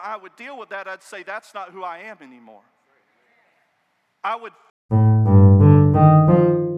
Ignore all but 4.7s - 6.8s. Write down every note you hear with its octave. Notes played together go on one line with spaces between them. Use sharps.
A2
G2
D3
D#3
F3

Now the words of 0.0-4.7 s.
I would deal with that, I'd say, That's not who I am anymore. I would,